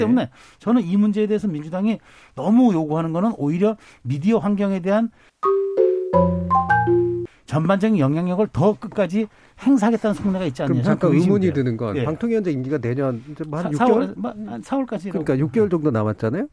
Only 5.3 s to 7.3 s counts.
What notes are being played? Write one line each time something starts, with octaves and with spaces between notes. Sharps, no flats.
G4 C#6 D#6
F#4 A4 C5
F2 F3 C5 C#5 B5
G5 C6
A#2 G#5 G6
F4